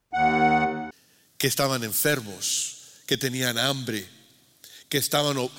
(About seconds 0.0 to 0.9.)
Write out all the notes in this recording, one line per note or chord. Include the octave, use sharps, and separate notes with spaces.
D#2 F#5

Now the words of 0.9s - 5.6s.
que estaban enfermos, que tenían hambre, que estaban,